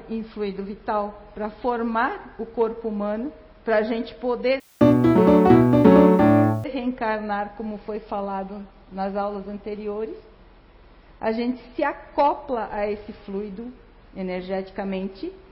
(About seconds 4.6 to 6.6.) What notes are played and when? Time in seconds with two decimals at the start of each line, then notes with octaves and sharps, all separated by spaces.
4.81 B2 D4
5.04 E4
5.15 F#3 A3
5.27 D4
5.45 F#4
5.50 B2 E4
5.73 D4
5.84 F#3 A3 C#4
5.96 D4
6.19 A2 D4